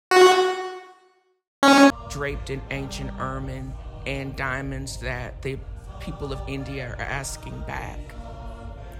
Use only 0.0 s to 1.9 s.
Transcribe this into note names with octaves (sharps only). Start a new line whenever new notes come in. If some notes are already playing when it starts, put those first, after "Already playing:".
F#4
C#4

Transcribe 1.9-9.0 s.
draped in ancient ermine and diamonds that the people of India are asking back.